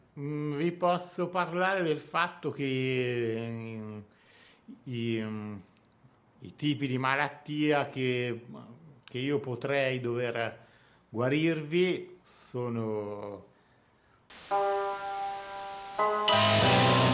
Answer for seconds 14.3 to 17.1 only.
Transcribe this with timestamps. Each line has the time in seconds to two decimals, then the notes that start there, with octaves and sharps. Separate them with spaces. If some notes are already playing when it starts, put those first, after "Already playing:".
14.51 G3
15.99 G#3 B5
16.29 G#2 D#5 E5 G5 B5
16.61 B1 C3 G3 F#4 B4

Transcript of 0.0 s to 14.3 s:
Mm, Vi posso parlare del fatto che mm, i, mm, i tipi di malattia che, che io potrei dover guarirvi sono